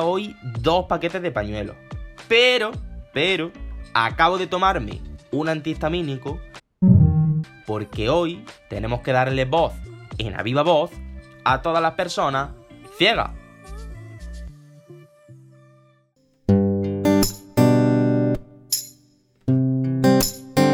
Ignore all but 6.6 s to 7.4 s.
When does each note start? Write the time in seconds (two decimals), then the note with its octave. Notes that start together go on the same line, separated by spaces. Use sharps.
6.82 F#3
6.88 B2
6.93 F#2
6.99 D#3